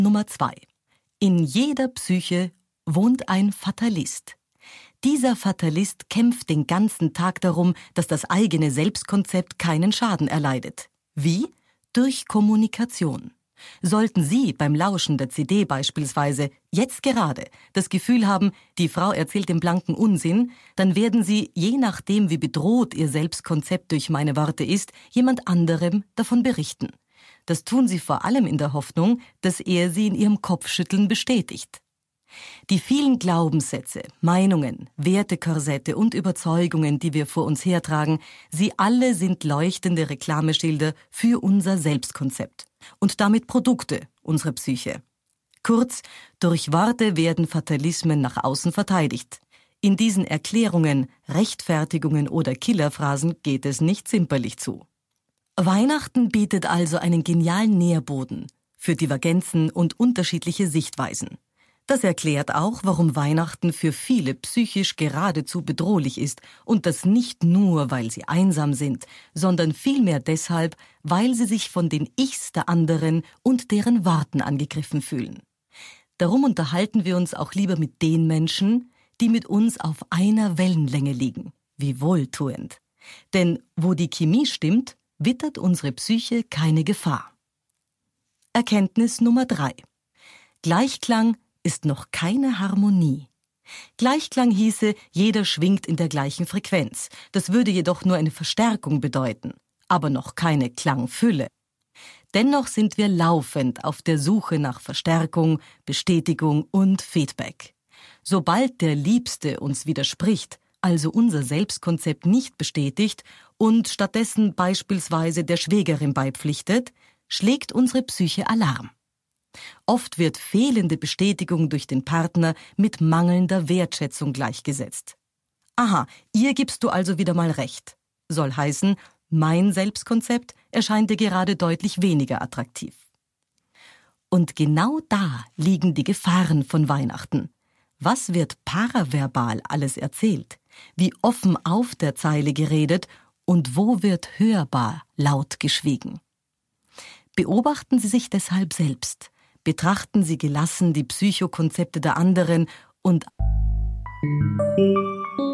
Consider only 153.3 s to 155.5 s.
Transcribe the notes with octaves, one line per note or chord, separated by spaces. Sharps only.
G#1
B5
D3
G#2
D5
G3
D6
C#6
C#4